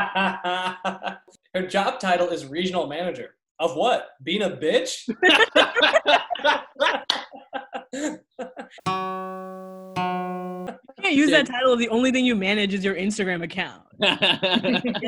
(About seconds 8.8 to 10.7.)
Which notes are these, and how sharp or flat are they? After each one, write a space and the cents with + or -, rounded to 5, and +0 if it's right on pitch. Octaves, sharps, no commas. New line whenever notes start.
F#3 +25
F#3 -35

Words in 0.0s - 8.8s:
Her job title is regional manager. Of what? Being a bitch? You